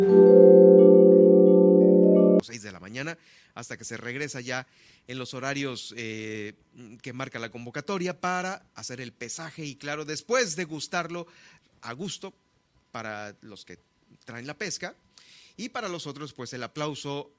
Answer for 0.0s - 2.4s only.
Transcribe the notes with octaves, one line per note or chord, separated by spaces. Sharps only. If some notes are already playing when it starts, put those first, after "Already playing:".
Already playing: F#3 G4
A3 D4 F4 B4
C5
F#3
A3 D4 F4
F#3
A3 D4 F4
F#3 D5
D#5
A3 D4 F4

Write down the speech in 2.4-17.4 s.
o 6 de la mañana, hasta que se regresa ya en los horarios eh, que marca la convocatoria para hacer el pesaje y claro, después de gustarlo a gusto para los que traen la pesca y para los otros pues el aplauso